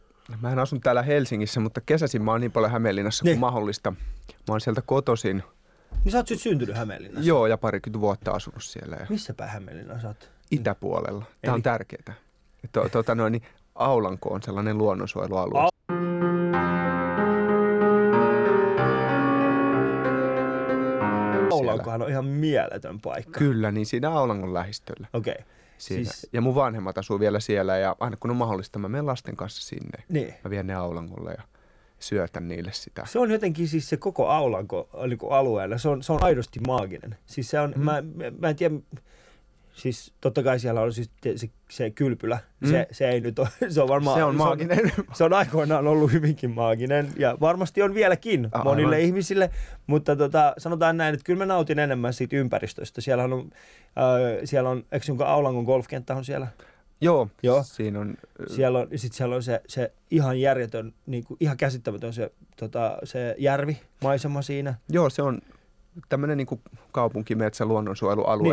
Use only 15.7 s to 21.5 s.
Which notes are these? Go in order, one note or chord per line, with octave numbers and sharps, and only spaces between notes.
F3
F3
F2
C4
G#3
G#3
G#3
A#2
G3
C2
C#4
C#4
C2
C4
C4
C4
G#2
G3